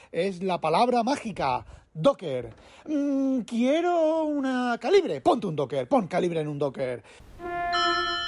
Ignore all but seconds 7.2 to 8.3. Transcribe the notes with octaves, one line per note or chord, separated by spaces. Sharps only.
F4
E6 F6 A6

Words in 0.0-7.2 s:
Es la palabra mágica. Docker. Mm, quiero una calibre. Ponte un Docker. Pon calibre en un Docker.